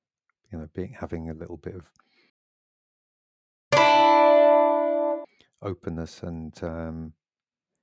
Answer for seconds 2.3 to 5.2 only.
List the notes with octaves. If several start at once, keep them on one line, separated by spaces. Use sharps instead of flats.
D4 E4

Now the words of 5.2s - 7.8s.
openness, and um,